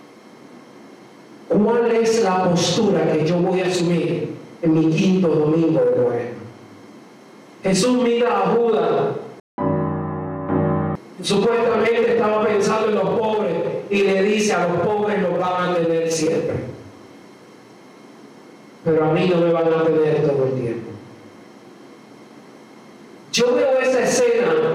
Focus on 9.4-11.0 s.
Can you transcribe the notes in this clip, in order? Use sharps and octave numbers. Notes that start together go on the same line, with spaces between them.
G#1 F#2 D#3 B5
G#1 F#2 D#3